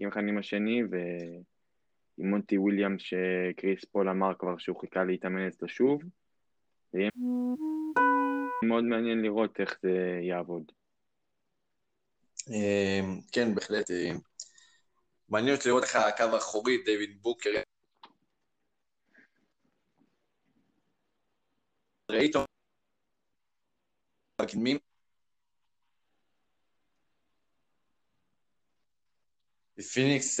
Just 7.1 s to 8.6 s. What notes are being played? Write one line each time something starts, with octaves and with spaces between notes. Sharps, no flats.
B3
D#4
C#4 B4